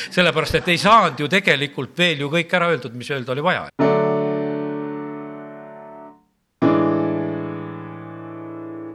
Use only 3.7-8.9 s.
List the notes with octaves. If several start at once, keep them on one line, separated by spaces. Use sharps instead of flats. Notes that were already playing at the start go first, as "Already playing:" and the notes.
D3 F#3 A3 D4
A2 E3 G#3 D4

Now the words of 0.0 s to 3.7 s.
sellepärast, et ei saanud ju tegelikult veel ju kõik ära öeldud, mis öelda oli vaja,